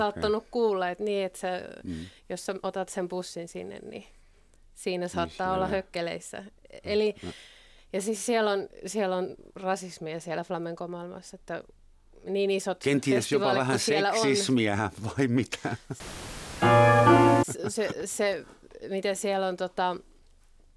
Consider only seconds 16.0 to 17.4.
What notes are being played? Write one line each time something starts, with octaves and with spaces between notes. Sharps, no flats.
A#2 B3 D5 F5 G#5
C#4 D4 F4